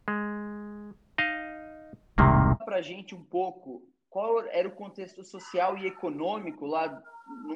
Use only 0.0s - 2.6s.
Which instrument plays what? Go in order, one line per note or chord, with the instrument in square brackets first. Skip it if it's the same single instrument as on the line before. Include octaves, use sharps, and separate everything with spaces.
[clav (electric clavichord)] G#3
D#4 D#5 F5
[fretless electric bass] E1 C2 G#2 [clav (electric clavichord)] C3 D#3 A#3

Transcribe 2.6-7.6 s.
para a gente um pouco qual era o contexto social e econômico lá no